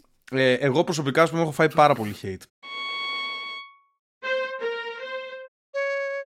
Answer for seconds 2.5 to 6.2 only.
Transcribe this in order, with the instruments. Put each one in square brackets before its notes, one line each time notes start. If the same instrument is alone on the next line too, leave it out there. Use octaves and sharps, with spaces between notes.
[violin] C#6
[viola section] C5
A#4
C5
[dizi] C#5